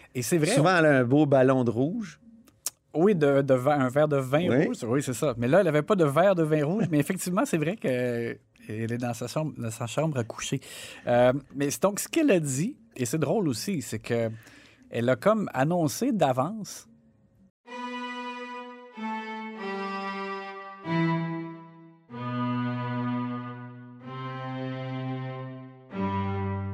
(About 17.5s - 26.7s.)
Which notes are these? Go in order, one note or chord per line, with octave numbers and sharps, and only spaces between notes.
B3 B4
A3 A4
G3 G4
E3 E4
B2 B3
C3 C4
G2 G3